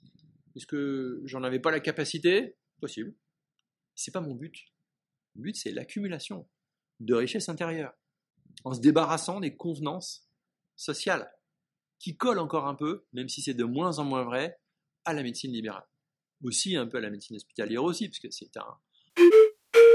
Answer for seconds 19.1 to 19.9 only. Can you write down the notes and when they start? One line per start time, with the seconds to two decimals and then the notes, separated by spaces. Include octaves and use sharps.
19.18 F4
19.32 A4
19.75 A#4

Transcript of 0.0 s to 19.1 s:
Est-ce que j'en avais pas la capacité Possible. C'est pas mon but. Le but, c'est l'accumulation de richesses intérieures, en se débarrassant des convenances sociales qui collent encore un peu, même si c'est de moins en moins vrai, à la médecine libérale. Aussi un peu à la médecine hospitalière aussi, parce que c'est un,